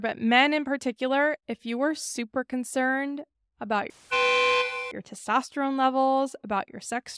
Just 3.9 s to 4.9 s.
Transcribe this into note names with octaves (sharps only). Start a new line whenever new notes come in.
B4 G5 A5 C6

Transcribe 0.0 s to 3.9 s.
but men in particular, if you are super concerned about